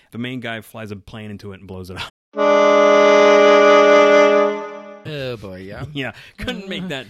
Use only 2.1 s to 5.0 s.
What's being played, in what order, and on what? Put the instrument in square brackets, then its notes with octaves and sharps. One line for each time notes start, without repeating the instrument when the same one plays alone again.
[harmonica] G#3 D4